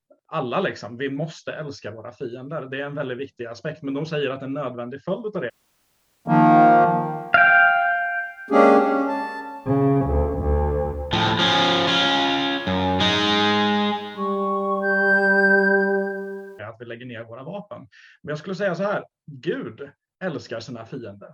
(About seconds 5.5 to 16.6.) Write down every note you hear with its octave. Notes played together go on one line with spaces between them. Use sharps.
D#3 F3 A#3
F5 G5
G#3 A#3 C#4 D4 G4 G#4
C#4
A5
C#3
D2
D2
A2 F3
F3 C#4
C#4 F4
F#2
G#3 D#4
G3 C#6
G6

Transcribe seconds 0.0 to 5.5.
alla liksom, vi måste älska våra fiender. Det är en väldigt viktig aspekt, men de säger att en nödvändig följd av det